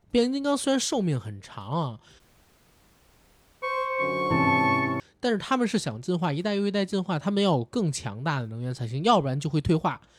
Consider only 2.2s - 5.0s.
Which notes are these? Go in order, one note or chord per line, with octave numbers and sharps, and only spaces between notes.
C5 C#6
C#2 F#2 D3 C#6
G#2 C3 E3 C#4 A5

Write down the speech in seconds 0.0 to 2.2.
变形金刚虽然寿命很长啊，